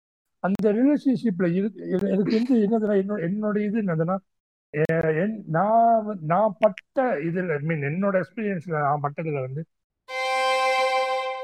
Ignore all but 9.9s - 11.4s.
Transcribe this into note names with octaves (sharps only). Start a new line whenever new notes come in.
C5 G5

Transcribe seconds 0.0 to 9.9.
அந்த ரிலேஷன்ஷிப்ல எனக்கு வந்து என்னதுன்னா என்னோட என்னோட இது என்னதுன்னா நான் வந்து- நான் பட்ட இதுல ஐ மீன் என்னோட எக்ஸ்பீரியன்ஸ்ல நான் பட்டதுல வந்து